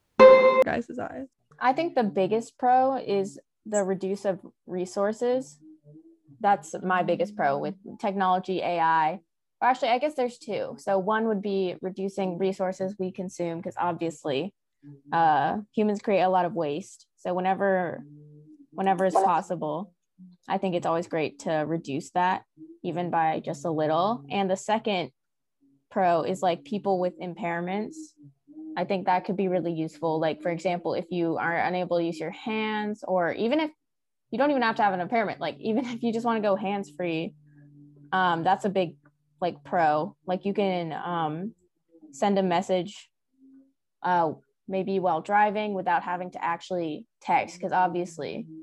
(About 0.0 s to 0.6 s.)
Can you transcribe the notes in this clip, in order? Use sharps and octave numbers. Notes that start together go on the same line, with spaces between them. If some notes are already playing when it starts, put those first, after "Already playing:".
C5